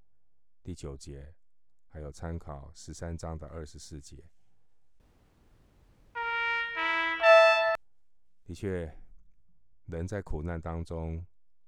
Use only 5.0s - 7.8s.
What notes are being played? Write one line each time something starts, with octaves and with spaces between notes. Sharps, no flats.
A#4
E4
E5 A5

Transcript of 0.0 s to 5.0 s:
第九节还有参考十三章的二十四节。